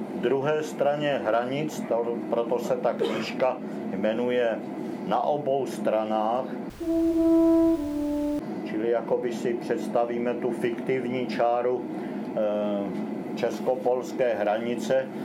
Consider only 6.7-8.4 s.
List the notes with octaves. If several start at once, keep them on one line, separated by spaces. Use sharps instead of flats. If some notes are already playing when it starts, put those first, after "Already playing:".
E4
E4
D4